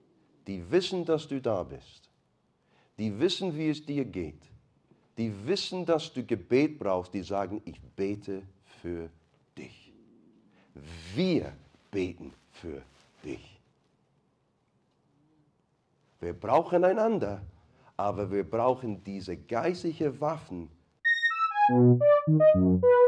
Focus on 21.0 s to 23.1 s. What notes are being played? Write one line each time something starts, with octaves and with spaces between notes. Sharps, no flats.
A#6
E6
G#5
B2
D5
D#3
D#5
F#2
B4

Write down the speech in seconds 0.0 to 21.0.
die wissen, dass du da bist, die wissen, wie es dir geht, die wissen, dass du Gebet brauchst, die sagen, ich bete für dich. Wir beten für dich. Wir brauchen einander, aber wir brauchen diese geistlichen Waffen,